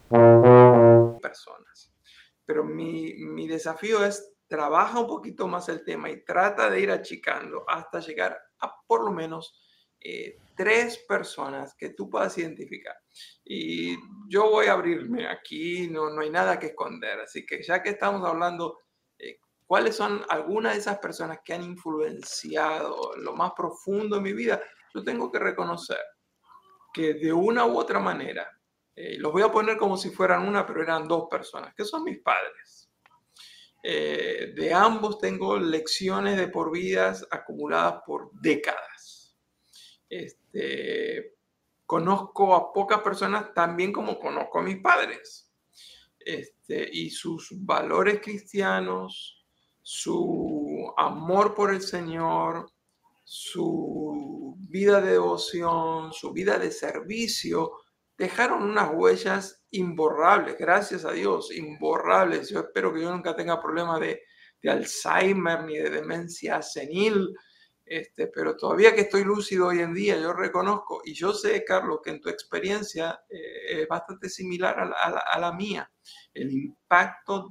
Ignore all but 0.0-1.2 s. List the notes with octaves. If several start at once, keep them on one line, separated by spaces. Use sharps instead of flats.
A#2
B2
A#2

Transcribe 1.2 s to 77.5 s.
personas, pero mi desafío es trabaja un poquito más el tema y trata de ir achicando hasta llegar a por lo menos tres personas que tú puedas identificar. Y yo voy a abrirme aquí, no, no hay nada que esconder. Así que ya que estamos hablando, eh, ¿cuáles son algunas de esas personas que han influenciado lo más profundo en mi vida? Yo tengo que reconocer que de una u otra manera, eh, los voy a poner como si fueran una, pero eran dos personas, que son mis padres. Eh, de ambos tengo lecciones de por vidas acumuladas por décadas. Este, conozco a pocas personas tan bien como conozco a mis padres. Este, y sus valores cristianos, su amor por el Señor, su vida de devoción, su vida de servicio, dejaron unas huellas imborrables, gracias a Dios, imborrables. Yo espero que yo nunca tenga problemas de, de Alzheimer ni de demencia senil, este, pero todavía que estoy lúcido hoy en día, yo reconozco, y yo sé, Carlos, que en tu experiencia eh, es bastante similar a la, mía, el impacto